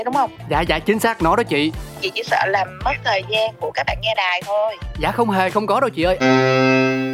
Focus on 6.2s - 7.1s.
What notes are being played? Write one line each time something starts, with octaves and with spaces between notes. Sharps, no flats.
C3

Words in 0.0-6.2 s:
đúng không? Dạ dạ chính xác nó đó chị. Chị chỉ sợ làm mất thời gian của các bạn nghe đài thôi. Dạ không hề không có đâu chị ơi.